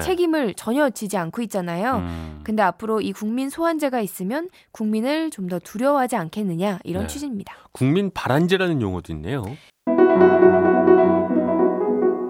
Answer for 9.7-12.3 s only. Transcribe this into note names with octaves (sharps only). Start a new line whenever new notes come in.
B3 E4
F#4
E4
F#2
F#4
E4
F#2 F#4
E4
F#4
B3 E4
F#4
F#2 E4
B3
D#4
E4
B3 F#4
G#4
B3
F#4